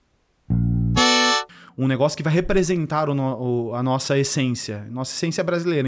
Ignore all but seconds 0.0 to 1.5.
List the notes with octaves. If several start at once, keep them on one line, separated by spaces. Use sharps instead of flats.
A#1
B3 F#4 A4 D5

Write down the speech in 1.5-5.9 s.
um negócio que vai representar o o- a nossa essência? Nossa essência é brasileira.